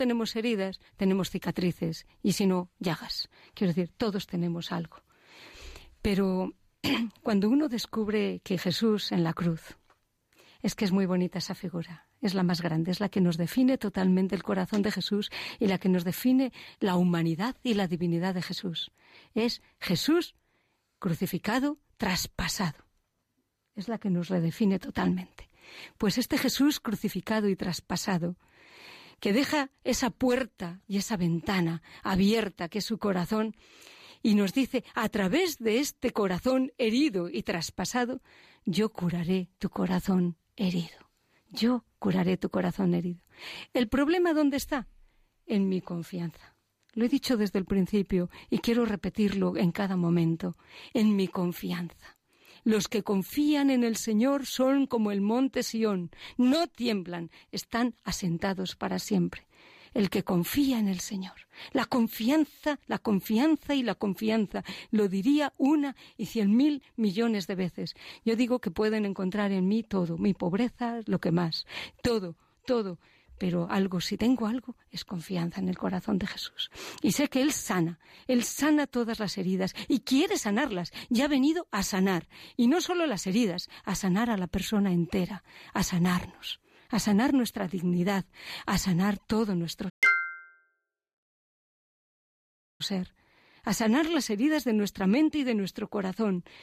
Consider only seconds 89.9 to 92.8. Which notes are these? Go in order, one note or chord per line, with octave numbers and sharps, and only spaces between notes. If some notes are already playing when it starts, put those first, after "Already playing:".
F6 G6 C7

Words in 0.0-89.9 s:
tenemos heridas, tenemos cicatrices. Y si no, llagas. Quiero decir, todos tenemos algo. Pero cuando uno descubre que Jesús en la cruz, es que es muy bonita esa figura. Es la más grande, es la que nos define totalmente el corazón de Jesús y la que nos define la humanidad y la divinidad de Jesús. Es Jesús crucificado, traspasado. Es la que nos redefine totalmente. Pues este Jesús crucificado y traspasado, que deja esa puerta y esa ventana abierta que es su corazón, y nos dice, a través de este corazón herido y traspasado, yo curaré tu corazón herido. Yo curaré tu corazón herido. ¿El problema dónde está? En mi confianza. Lo he dicho desde el principio y quiero repetirlo en cada momento. En mi confianza. Los que confían en el Señor son como el monte Sión, no tiemblan, están asentados para siempre. El que confía en el Señor. La confianza, la confianza y la confianza. Lo diría una y cien mil millones de veces. Yo digo que pueden encontrar en mí todo, mi pobreza, lo que más, todo, todo pero algo, si tengo algo, es confianza en el corazón de Jesús. Y sé que Él sana, Él sana todas las heridas y quiere sanarlas. Ya ha venido a sanar. Y no solo las heridas, a sanar a la persona entera, a sanarnos, a sanar nuestra dignidad, a sanar todo nuestro